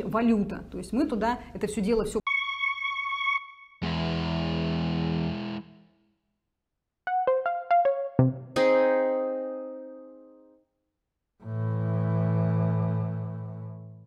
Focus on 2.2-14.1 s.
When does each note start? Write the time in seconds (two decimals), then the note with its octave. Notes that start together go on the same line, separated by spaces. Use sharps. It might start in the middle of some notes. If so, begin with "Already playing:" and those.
2.27 C#6
3.83 E2 G#3 E4
7.07 F#5
7.27 C5
7.46 F5
7.71 F5
7.85 C#5
8.19 C3
8.56 C4 D#4 G#4
11.44 A2 E3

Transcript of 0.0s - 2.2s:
валюта. То есть мы туда это все дело все